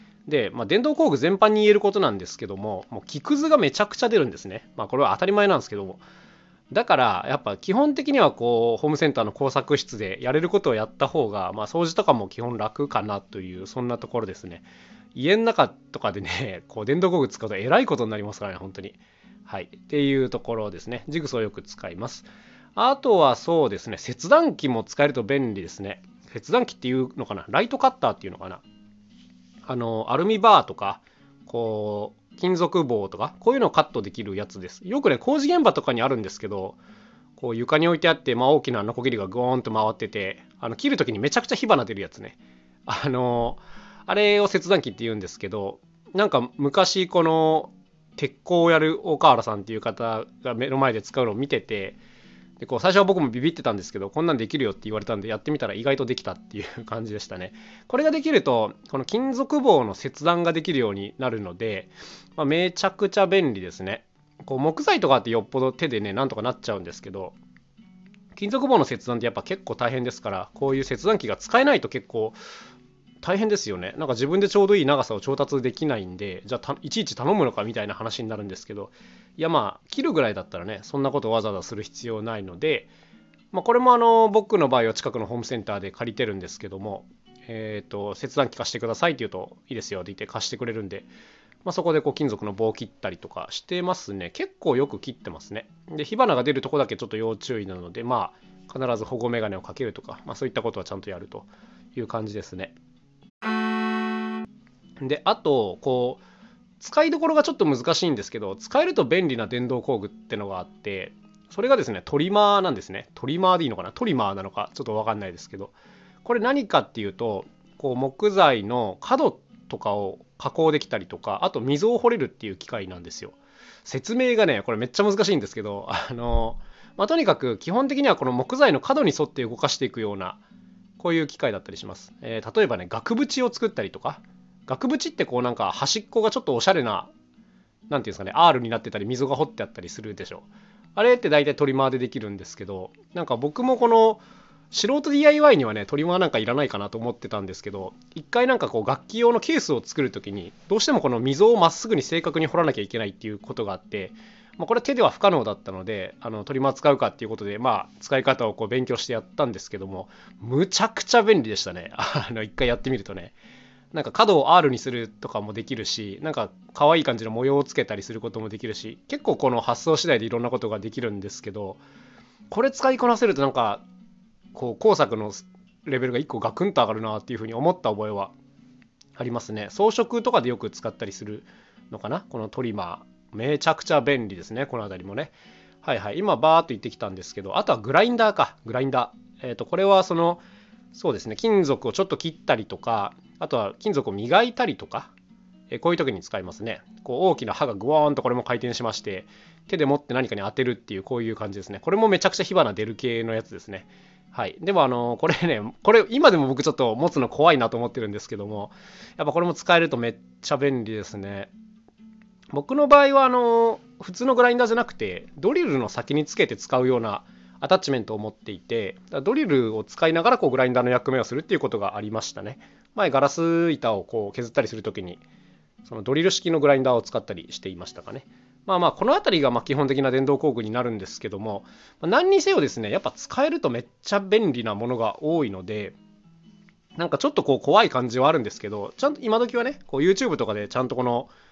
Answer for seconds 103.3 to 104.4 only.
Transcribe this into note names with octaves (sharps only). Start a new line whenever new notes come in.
A3 F#4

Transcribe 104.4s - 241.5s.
で、あと、こう、使いどころがちょっと難しいんですけど、使えると便利な電動工具ってのがあって、それがですね、トリマーなんですね。トリマーでいいのかな？トリマーなのか？ちょっとわかんないですけど、これ何かっていうと、こう木材の角とかを加工できたりとか、あと溝を掘れるっていう機械なんですよ。説明がね、これめっちゃ難しいんですけど、あの、まあ、とにかく基本的にはこの木材の角に沿って動かしていくような、こういう機械だったりします。えー、例えばね、額縁を作ったりとか、額縁ってこうなんか端っこがちょっとおしゃれな、なんていうんですかね、R になってたり溝が掘ってあったりするでしょ。あれって大体トリマーでできるんですけど、なんか僕もこの 素人 DIY にはね、トリマーなんかいらないかなと思ってたんですけど、一回なんかこう楽器用のケースを作るときに、どうしてもこの溝をまっすぐに正確に掘らなきゃいけないっていうことがあって、まあ、これ手では不可能だったので、あのトリマー使うかっていうことで、まあ、使い方をこう勉強してやったんですけども、むちゃくちゃ便利でしたね。あの、一回やってみるとね。なんか角を R にするとかもできるし、なんか可愛い感じの模様をつけたりすることもできるし、結構この発想次第でいろんなことができるんですけど、これ使いこなせるとなんか、こう工作の レベルが1個ガクンと上がるなっていうふうに思った覚えは ありますね。装飾とかでよく使ったりするのかな？このトリマー。めちゃくちゃ便利ですね。この辺りもね。はいはい。今バーっと言ってきたんですけど、あとはグラインダーか。グラインダー。えっ、ー、と、これはその、そうですね。金属をちょっと切ったりとか、あとは金属を磨いたりとか、えこういう時に使いますね。こう大きな刃がグワーンとこれも回転しまして、手で持って何かに当てるっていうこういう感じですね。これもめちゃくちゃ火花出る系のやつですね。はい。でもあの、これね、これ今でも僕ちょっと持つの怖いなと思ってるんですけども、やっぱこれも使えるとめっちゃ便利ですね。僕の場合はあの、普通のグラインダーじゃなくて、ドリルの先につけて使うようなアタッチメントを持っていて、ドリルを使いながらこうグラインダーの役目をするっていうことがありましたね。前ガラス板をこう削ったりするときに、そのドリル式のグラインダーを使ったりしていましたかね。まあまあ、この辺りがま基本的な電動工具になるんですけども、何にせよですね、やっぱ使えるとめっちゃ便利なものが多いので、なんかちょっとこう怖い感じはあるんですけど、ちゃんと今時はね、こう YouTube とかでちゃんとこの